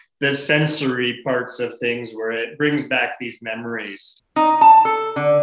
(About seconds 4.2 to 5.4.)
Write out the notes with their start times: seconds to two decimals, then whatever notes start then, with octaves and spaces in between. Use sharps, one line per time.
4.36 D#4
4.61 A5
4.85 A4
5.16 D3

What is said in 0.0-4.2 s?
the sensory parts of things where it brings back these memories.